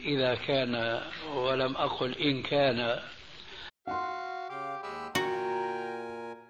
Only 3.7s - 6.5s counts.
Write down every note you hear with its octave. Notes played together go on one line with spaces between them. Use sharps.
F#4 F5 F#5 C6
C#3 G4 F5 D6
D#2 G#3 G4 B5 E6
A#2 F#4 A#4 G5 G#5 A#5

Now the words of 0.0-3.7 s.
إذا كان ولم أقل إن كان.